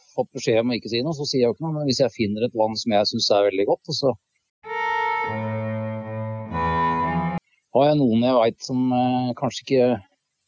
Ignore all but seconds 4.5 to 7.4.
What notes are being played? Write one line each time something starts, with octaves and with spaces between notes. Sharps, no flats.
A4 A#4
A2
A2
E2 B4
E3 F3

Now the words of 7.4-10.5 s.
har jeg noen jeg veit som kanskje ikke